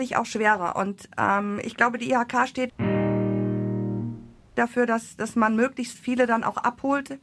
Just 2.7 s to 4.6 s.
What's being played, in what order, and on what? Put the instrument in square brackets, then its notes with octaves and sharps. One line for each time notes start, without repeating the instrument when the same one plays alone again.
[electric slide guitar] A#2 G3 D#4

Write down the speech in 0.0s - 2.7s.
sich auch schwerer. Und ähm, ich glaube, die IHK steht